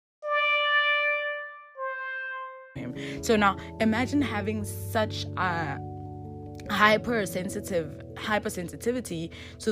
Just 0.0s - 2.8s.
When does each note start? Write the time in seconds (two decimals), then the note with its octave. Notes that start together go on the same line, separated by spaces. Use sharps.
0.24 D5
1.78 C5